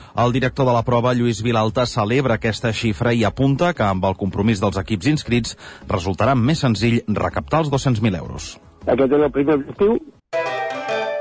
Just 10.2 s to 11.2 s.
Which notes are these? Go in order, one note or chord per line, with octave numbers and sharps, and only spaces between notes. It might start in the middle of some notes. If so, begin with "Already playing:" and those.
E4 B4 C5
G4 D#5 E5
A#4
C4 D4
A3 D5 G5
D5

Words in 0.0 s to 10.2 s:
El director de la prova, Lluís Vilalta, celebra aquesta xifra i apunta que amb el compromís dels equips inscrits resultarà més senzill recaptar els 200.000 euros. Aquest era el primer objectiu,